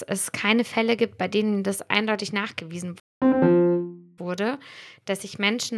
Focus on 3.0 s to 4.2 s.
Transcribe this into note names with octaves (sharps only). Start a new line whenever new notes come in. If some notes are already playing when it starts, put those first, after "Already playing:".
C4
C4
F3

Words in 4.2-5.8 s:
wurde, dass sich Menschen